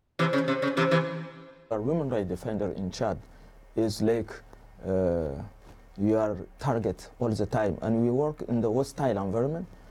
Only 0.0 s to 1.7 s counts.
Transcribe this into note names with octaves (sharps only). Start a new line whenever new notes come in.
C3 E3
C#3
C3
C#3
C3 E3
C3 E3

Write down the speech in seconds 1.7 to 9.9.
are human rights defender in Chad, is like uh, you are target all the time. And we work in the hostile environment